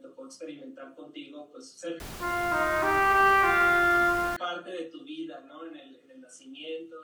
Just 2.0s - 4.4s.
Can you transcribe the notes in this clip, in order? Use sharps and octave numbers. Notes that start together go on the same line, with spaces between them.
F4
D#4
G4
G4
F4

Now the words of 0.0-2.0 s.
tocó experimentar contigo, pues ser